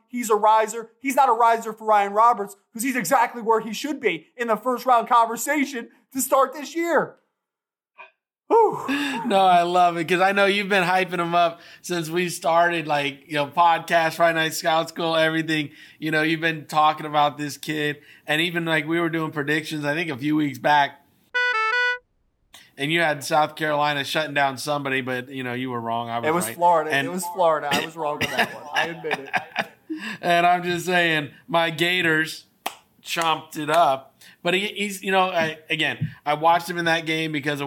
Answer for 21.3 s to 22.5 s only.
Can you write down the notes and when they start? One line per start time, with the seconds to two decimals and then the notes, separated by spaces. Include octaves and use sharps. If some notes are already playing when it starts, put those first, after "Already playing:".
21.35 B4
21.53 A4
21.72 B4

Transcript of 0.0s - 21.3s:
He's a riser. He's not a riser for Ryan Roberts because he's exactly where he should be in the first round conversation to start this year. Whew. No, I love it because I know you've been hyping him up since we started, like, you know, podcast, Friday Night Scout School, everything. You know, you've been talking about this kid. And even like we were doing predictions, I think a few weeks back,